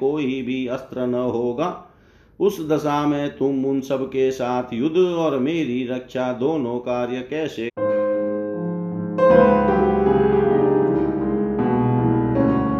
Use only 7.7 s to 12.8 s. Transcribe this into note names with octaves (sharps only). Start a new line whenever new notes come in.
G#2 C5
G#3
F3
G#2
C5
C#2 B4
F#3 G4
C#3 G#4
G4
C#2
D#4
D4
C2
G#3
B2
C2
D2 C#4